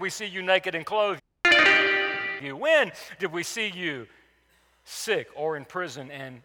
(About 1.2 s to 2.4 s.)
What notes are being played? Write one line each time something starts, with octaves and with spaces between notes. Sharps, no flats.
F4
D5
D#4
G4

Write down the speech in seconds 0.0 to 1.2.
we see you naked and clothe